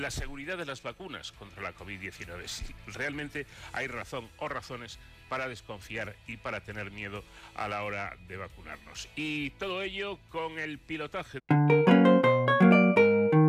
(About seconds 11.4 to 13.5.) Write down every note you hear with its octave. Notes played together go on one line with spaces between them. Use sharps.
D3
A#4
F#3 A#3 C#4 B4
C5
B2 C5
C#5
F#3 A#3
D5
G#2 A#4
D#3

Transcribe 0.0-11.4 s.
la seguridad de las vacunas contra la COVID-19. Si realmente hay razón o razones para desconfiar y para tener miedo a la hora de vacunarnos. Y todo ello con el pilotaje